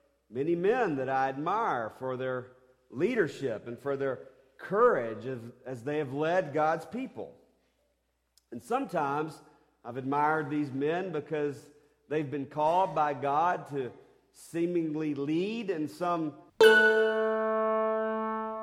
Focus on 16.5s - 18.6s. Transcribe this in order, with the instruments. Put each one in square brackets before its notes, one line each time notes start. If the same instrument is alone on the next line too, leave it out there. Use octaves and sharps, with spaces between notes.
[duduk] A3 [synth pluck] A4 F#6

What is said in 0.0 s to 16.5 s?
many men that I admire for their leadership and for their courage as, as they have led God's people. And sometimes I've admired these men because they've been called by God to seemingly lead in some